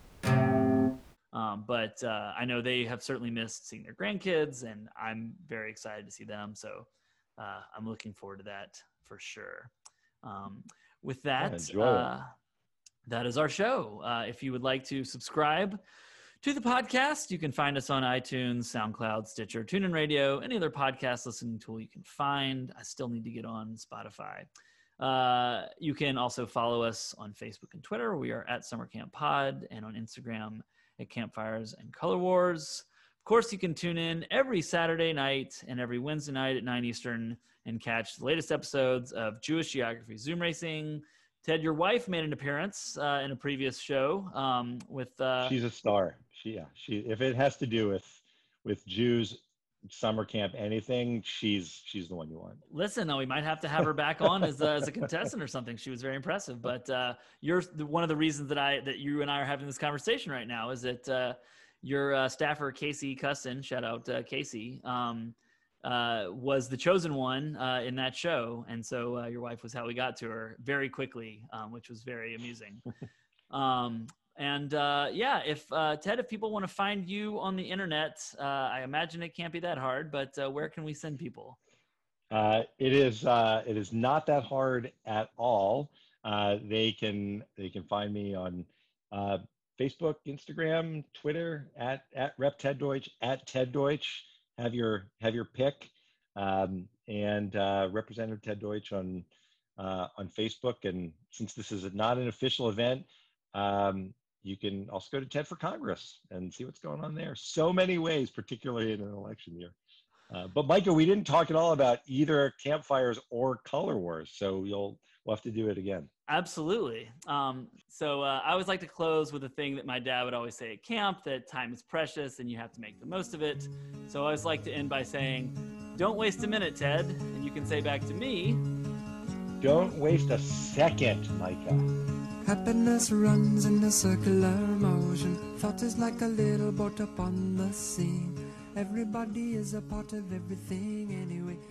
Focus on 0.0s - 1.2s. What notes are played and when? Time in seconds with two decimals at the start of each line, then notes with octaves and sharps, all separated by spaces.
0.23 F#2 A2 C3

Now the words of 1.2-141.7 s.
Um, but uh, I know they have certainly missed seeing their grandkids, and I'm very excited to see them. So uh, I'm looking forward to that for sure. Um, with that, uh, that is our show. Uh, if you would like to subscribe to the podcast, you can find us on iTunes, SoundCloud, Stitcher, TuneIn Radio, any other podcast listening tool you can find. I still need to get on Spotify. Uh, you can also follow us on Facebook and Twitter. We are at Summer Camp Pod and on Instagram at Campfires and Color Wars. Of course, you can tune in every Saturday night and every Wednesday night at 9 Eastern and catch the latest episodes of Jewish Geography Zoom Racing. Ted, your wife made an appearance uh, in a previous show um, with. Uh, She's a star. She, yeah, she. If it has to do with with Jews summer camp anything she's she's the one you want. Listen though we might have to have her back on as, a, as a contestant or something. She was very impressive. But uh, you're one of the reasons that i that you and i are having this conversation right now is that uh, your uh, staffer casey custon shout out uh, casey um, uh, was the chosen one uh, in that show, and so uh, your wife was how we got to her very quickly, um, which was very amusing. um, and uh, yeah, if uh, Ted, if people want to find you on the internet, uh, I imagine it can't be that hard. But where can we send people? it is it is not that hard at all. they can they can find me on Facebook, Instagram, Twitter at at Rep Ted Deutch at Ted Deutch have your have your pick. Um, and uh, Representative Ted Deutch on uh, on Facebook. And since this is not an official event, um, you can also go to TED for Congress and see what's going on there. So many ways, particularly in an election year. Uh, but Micah, we didn't talk at all about either campfires or color wars, so you'll we'll have to do it again. Absolutely. Um, so uh, I always like to close with a thing that my dad would always say at camp: that time is precious and you have to make the most of it. So I always like to end by saying, "Don't waste a minute, Ted," and you can say back to me, "Don't waste a second, Micah." Happiness runs in a circular motion. Thought is like a little boat upon the sea. Everybody is a part of everything anyway.